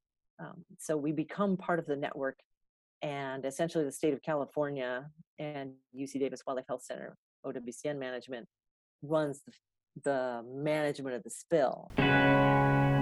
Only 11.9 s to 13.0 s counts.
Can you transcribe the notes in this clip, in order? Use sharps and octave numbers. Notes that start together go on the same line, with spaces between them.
C#3 G#3 C#4 F#4 B4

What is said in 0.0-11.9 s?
Um, so we become part of the network and essentially the state of California and UC Davis Wildlife Health Center, OWCN management, runs the, the management of the spill.